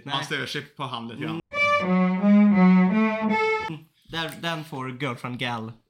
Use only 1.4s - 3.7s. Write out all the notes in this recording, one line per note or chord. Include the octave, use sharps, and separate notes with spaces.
D5
F#3
G#3
F#3
A3
A4